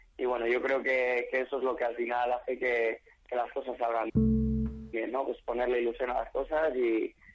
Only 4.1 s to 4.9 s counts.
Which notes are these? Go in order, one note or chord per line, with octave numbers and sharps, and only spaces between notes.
C2 A3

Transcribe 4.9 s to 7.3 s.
bien, ¿no? Pues ponerle ilusión a las cosas y,